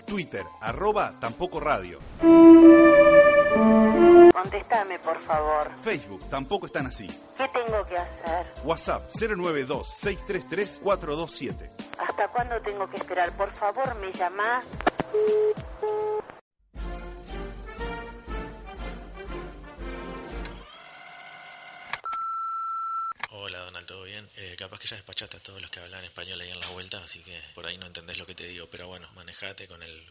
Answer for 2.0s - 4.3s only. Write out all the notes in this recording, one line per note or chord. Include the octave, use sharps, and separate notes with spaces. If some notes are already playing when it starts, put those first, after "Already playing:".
E4
D5
A3
F4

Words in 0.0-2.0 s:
Twitter, arroba tampoco radio.